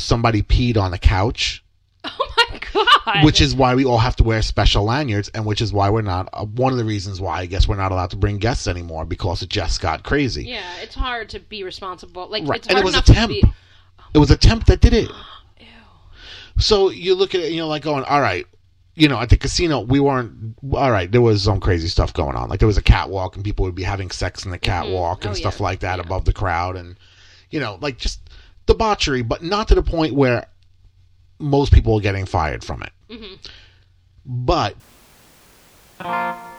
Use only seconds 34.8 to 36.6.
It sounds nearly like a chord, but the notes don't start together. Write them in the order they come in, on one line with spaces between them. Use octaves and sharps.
F#3 F3 A#3 F4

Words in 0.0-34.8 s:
somebody peed on a couch, Oh my god. which is why we all have to wear special lanyards, and which is why we're not. Uh, one of the reasons why I guess we're not allowed to bring guests anymore because it just got crazy. Yeah, it's hard to be responsible. Like Right. it's And it was a temp. be. Oh It was a temp that did it. Ew. So you look at it, and you're like going, all right, you know, at the casino, we weren't, all right, there was some crazy stuff going on. Like there was a catwalk and people would be having sex in the catwalk and Oh, stuff yeah. like that Yeah. above the crowd. And, you know, like just debauchery, but not to the point where most people were getting fired from it. Mm-hmm. But